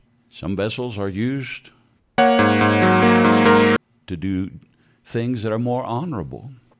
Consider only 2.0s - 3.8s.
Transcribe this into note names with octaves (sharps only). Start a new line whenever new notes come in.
A#3 C#5 F#5
G#2
G#2
F#3
A#3
G#2
G#2 A#4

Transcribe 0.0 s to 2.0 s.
Some vessels are used